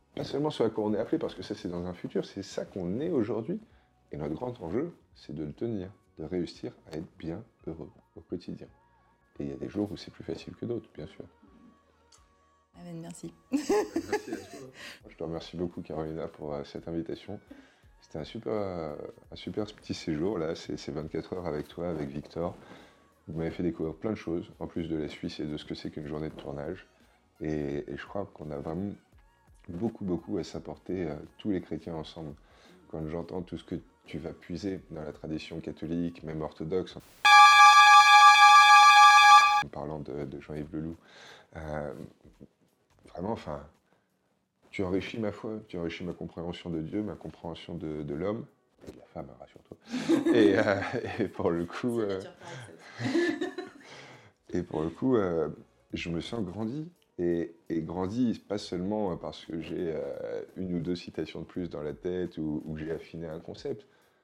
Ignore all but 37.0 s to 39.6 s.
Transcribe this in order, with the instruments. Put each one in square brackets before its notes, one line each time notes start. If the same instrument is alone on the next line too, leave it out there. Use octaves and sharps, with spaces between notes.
[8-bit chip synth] G#5 D6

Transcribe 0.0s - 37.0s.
pas seulement ce à quoi on est appelé, parce que ça c'est dans un futur, c'est ça qu'on est aujourd'hui. Et notre grand enjeu, c'est de le tenir de réussir à être bien heureux au quotidien. Et il y a des jours où c'est plus facile que d'autres, bien sûr. Amen, merci. merci à toi. Je te remercie beaucoup, Carolina, pour euh, cette invitation. C'était un super, un super petit séjour, là, ces 24 heures avec toi, avec Victor. Vous m'avez fait découvrir plein de choses, en plus de la Suisse et de ce que c'est qu'une journée de tournage. Et, je crois qu'on a vraiment beaucoup, beaucoup à s'apporter, euh, tous les chrétiens ensemble. Quand j'entends tout ce que tu vas puiser dans la tradition catholique, même orthodoxe, en